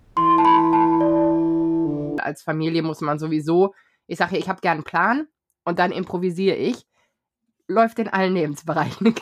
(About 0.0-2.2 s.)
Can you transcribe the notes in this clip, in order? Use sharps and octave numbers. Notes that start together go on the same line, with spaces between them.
E3 C6
A5
B5
A5
D5
D3